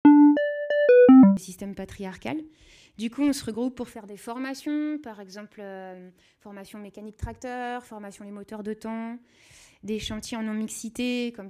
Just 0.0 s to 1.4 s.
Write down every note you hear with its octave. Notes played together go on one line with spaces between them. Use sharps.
D4
D5
D5
B4
C4
G3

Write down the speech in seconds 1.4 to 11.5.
système patriarcal. Du coup, on se regroupe pour faire des formations, par exemple euh, formation mécanique tracteur, formation les moteurs de temps, des chantiers en non-mixité, comme